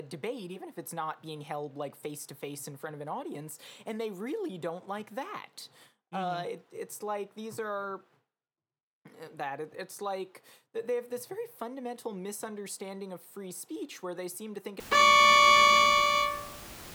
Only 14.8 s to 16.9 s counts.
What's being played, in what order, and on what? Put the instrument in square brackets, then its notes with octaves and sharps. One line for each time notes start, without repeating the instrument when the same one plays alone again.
[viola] D5 C#6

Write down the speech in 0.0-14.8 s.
debate, even if it's not being held like face to face in front of an audience, and they really don't like that. Uh, it, it's like these are that. It, it's like they have this very fundamental misunderstanding of free speech where they seem to think